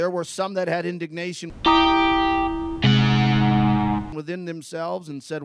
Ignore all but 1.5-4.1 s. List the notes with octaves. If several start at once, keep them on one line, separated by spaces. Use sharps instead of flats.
E4 G4 A#5 D#6
G#2 C3 G#3 F#5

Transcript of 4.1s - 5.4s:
within themselves and said,